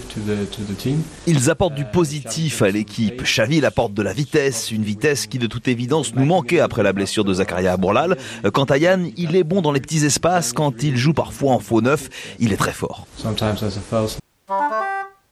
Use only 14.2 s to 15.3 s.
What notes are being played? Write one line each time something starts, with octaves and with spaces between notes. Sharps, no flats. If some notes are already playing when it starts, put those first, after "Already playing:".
G3
D4
A3
G4